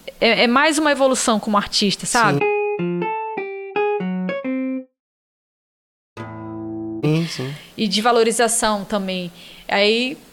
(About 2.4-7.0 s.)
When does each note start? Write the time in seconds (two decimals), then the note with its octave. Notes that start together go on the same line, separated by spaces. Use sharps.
2.41 G#4
2.79 F3
3.02 A4
3.38 G4
3.76 G#4
4.00 F#3
4.29 C#5
4.44 C4
6.17 E2 A2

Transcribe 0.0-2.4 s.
é, é mais uma evolução como artista, sabe?